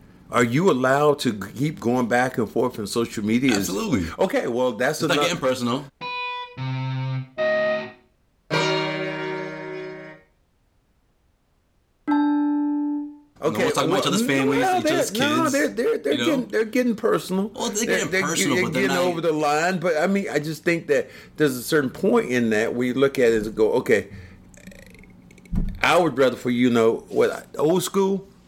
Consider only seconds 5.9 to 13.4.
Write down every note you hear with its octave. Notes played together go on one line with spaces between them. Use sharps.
B4
C3
A2 F#4 D#5
D#3 F#3 A#4
D4 A5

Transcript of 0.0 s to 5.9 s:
are you allowed to keep going back and forth in social media? Absolutely. Okay, well, that's It's not getting personal.